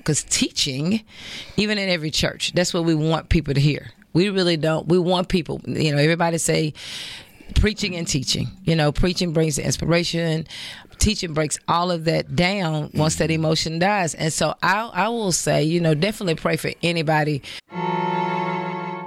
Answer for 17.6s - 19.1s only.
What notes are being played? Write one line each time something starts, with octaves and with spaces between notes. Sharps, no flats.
E3 F#3 F4 A4 C#5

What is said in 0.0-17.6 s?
Because teaching, even in every church, that's what we want people to hear. We really don't. We want people, you know, everybody say preaching and teaching. You know, preaching brings the inspiration. Teaching breaks all of that down once that emotion dies. And so I, I will say, you know, definitely pray for anybody